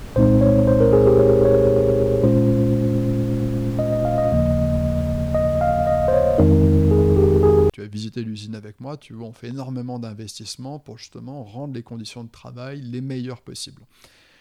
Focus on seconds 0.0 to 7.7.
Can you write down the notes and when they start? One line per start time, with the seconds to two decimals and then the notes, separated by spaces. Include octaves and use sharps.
0.16 C2 A#2 G#3 C4 D#4 C5
0.41 C#5
0.67 C5
0.80 A#4
0.93 G#4
1.06 G4
1.19 C#5
1.45 C#5
2.24 A#2 G#3 C#4 F4 C5
3.79 D#5
3.92 D#5
4.05 F5
4.18 D#5
4.31 D#2 C#3 F3 A#3
5.35 D#5
5.61 F5
5.87 D#5
6.08 C5
6.13 C#5
6.38 F2 D#3 G#3 C4 D#4 A#4
6.91 G#4
7.16 G4
7.43 G#4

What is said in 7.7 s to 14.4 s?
Tu as visité l'usine avec moi, tu vois, on fait énormément d'investissements pour justement rendre les conditions de travail les meilleures possibles.